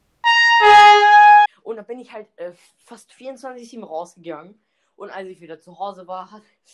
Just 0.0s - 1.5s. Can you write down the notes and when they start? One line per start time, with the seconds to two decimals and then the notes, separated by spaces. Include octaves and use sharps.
0.25 A#5
0.62 G#4
1.01 G#5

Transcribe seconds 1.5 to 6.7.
und dann bin ich halt äh, fast 24-7 rausgegangen. Und als ich wieder zu Hause war, hat,